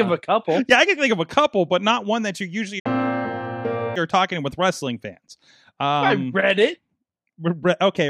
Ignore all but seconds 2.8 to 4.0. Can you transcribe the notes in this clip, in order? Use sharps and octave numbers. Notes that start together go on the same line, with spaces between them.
A#2 C4
A#2
A#2 A#3